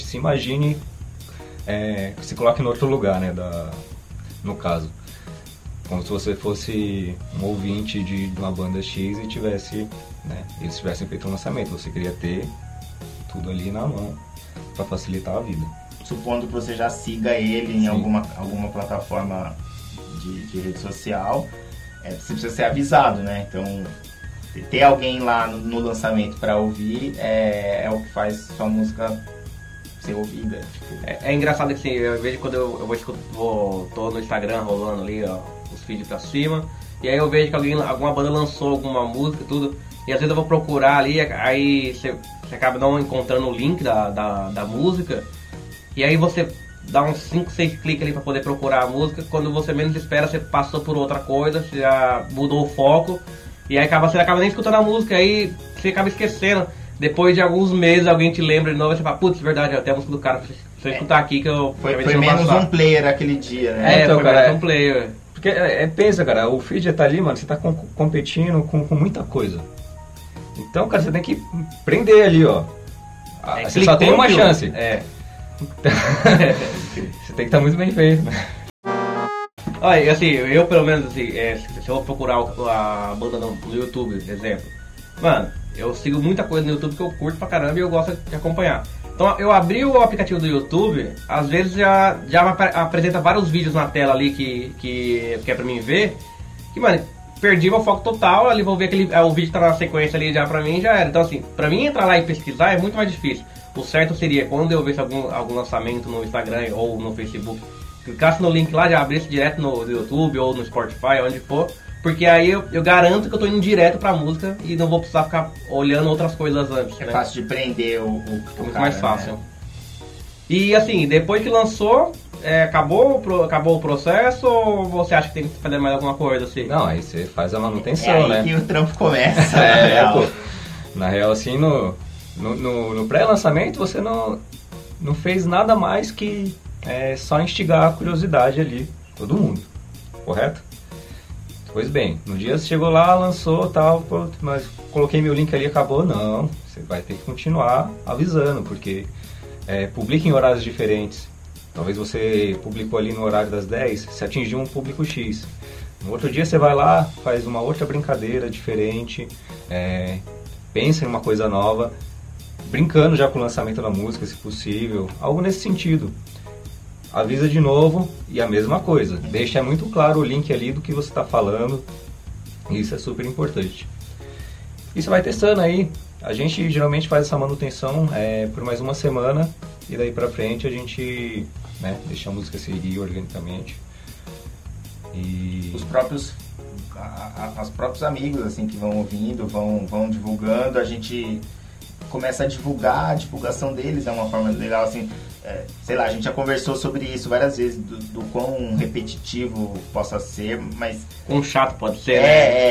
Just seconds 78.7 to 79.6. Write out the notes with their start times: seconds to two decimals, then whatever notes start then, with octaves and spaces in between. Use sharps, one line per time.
78.85 B2 G3 A#3 G4
79.15 G#4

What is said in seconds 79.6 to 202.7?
Olha, assim, eu pelo menos, assim, é, se se eu procurar a banda no, YouTube, exemplo, mano, eu sigo muita coisa no YouTube que eu curto pra caramba e eu gosto de acompanhar. Então eu abri o aplicativo do YouTube, às vezes já, já apresenta vários vídeos na tela ali que, que, que é pra mim ver, que, mano, perdi meu foco total, ali vou ver aquele, ah, o vídeo tá na sequência ali já pra mim já era. Então assim, pra mim entrar lá e pesquisar é muito mais difícil. O certo seria quando eu visse algum, algum lançamento no Instagram ou no Facebook, clicasse no link lá, já abrisse direto no, no YouTube ou no Spotify, onde for, porque aí eu, eu, garanto que eu tô indo direto pra música e não vou precisar ficar olhando outras coisas antes. É né? fácil de prender o, o, o Muito cara, mais né? fácil. E assim, depois que lançou, é, acabou, pro- acabou o processo ou você acha que tem que fazer mais alguma coisa assim? Não, aí você faz a É manutenção, aí né? que o trampo começa. É, na real. pô. Na real, assim, no, no, no- no pré-lançamento você não, não fez nada mais que é, só instigar a curiosidade ali, todo mundo, correto? Pois bem, no dia você chegou lá, lançou tal, mas coloquei meu link ali acabou. Não, você vai ter que continuar avisando, porque é, publica em horários diferentes. Talvez você publicou ali no horário das 10, você atingiu um público X. No outro dia você vai lá, faz uma outra brincadeira diferente, é, pensa em uma coisa nova, brincando já com o lançamento da música, se possível, algo nesse sentido. Avisa de novo e a mesma coisa, deixa muito claro o link ali do que você está falando, isso é super importante. E você vai testando aí, a gente geralmente faz essa manutenção é, por mais uma semana e daí pra frente a gente né, deixa a música seguir organicamente. E os próprios a, a, os próprios amigos assim que vão ouvindo vão vão divulgando a gente começa a divulgar a divulgação deles é uma forma legal assim é, sei lá a gente já conversou sobre isso várias vezes do, do quão repetitivo possa ser mas Com chato pode ser, É, né?